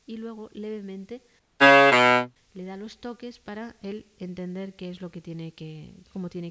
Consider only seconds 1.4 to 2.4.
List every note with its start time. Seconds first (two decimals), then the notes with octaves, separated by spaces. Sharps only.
1.61 C#3
1.92 B2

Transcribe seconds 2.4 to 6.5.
le da los toques para él entender qué es lo que tiene que, cómo tiene